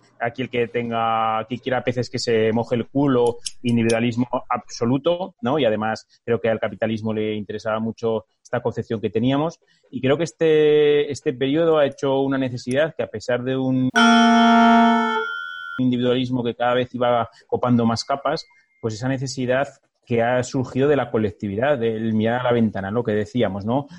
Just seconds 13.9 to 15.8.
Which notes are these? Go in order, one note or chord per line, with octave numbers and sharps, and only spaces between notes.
A#3 A4 F6 F#6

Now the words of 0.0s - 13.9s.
aquí el que tenga, aquí quiera peces que se moje el culo, individualismo absoluto, ¿no? Y además creo que al capitalismo le interesaba mucho esta concepción que teníamos. Y creo que este, este periodo ha hecho una necesidad que a pesar de un